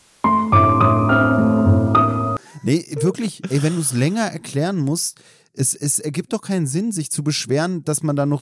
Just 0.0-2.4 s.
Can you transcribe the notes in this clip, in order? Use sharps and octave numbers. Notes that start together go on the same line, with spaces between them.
A3 C6
A2 D6
A2 D#6
C4 F6
A3
A2
A#3 D#6